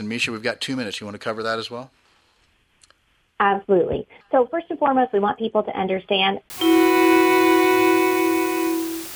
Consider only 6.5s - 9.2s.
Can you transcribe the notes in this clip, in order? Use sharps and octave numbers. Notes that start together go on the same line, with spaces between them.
E4 F#4 B4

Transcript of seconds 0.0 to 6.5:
And Mesha, we've got two minutes. You want to cover that as well? Absolutely. So first and foremost, we want people to understand